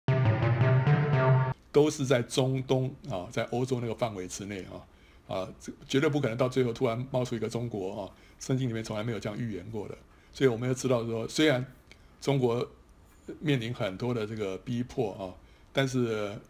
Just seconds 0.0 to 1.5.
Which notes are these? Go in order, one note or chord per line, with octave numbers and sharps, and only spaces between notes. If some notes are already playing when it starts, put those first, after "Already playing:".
C3
A2
A#2
C3
D3
C3